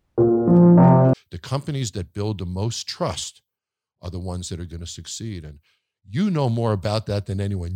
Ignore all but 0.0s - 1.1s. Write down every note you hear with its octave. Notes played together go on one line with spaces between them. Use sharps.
A#2
F3
C3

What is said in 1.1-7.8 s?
the companies that build the most trust are the ones that are going to succeed. And you know more about that than anyone.